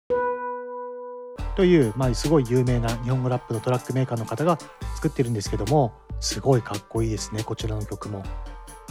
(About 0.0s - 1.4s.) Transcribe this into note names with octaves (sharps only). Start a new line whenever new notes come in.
B4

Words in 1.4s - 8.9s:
という、まあ、すごい有名な日本語ラップのトラックメーカーの方が作ってるんですけどもすごいかっこいいですねこちらの曲も